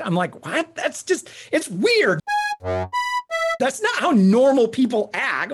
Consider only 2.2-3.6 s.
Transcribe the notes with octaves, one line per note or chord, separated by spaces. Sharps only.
G#5
F#2
B5
E5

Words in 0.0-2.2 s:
I'm like, what? That's just it's weird.